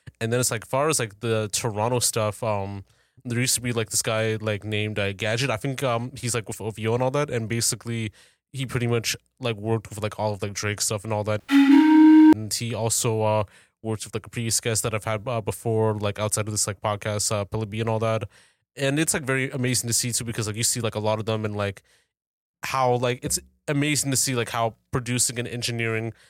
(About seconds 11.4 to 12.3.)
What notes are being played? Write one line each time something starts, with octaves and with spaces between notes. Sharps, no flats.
C#4
D#4